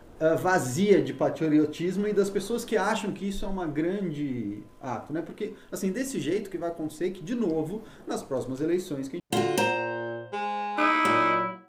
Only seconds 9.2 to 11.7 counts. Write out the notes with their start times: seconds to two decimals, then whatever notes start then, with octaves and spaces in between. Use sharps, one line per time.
9.32 D3 F4 F#4
9.57 A#2 C5 A#5
10.33 G#3
10.78 D#4 E4
11.05 A#2 F#3